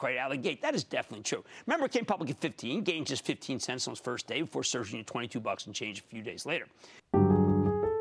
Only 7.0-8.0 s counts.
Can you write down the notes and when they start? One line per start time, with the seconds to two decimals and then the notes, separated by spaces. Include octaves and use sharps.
7.14 G2 D3 F#3 G4
7.30 G#4
7.48 G#4
7.66 G#4
7.83 A4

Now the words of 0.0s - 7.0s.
right out of the gate. That is definitely true. Remember, it came public at 15, gained just 15 cents on its first day before surging to 22 bucks and change a few days later.